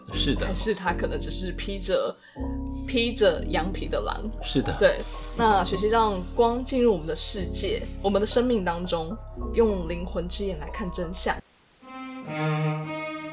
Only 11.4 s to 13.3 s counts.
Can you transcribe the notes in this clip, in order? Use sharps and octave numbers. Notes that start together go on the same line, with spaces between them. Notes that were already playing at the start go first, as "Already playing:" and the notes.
C4
D#3
D#4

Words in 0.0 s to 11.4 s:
是的，还是他可能只是披着披着羊皮的狼？是的，对。那学习让光进入我们的世界，我们的生命当中，用灵魂之眼来看真相。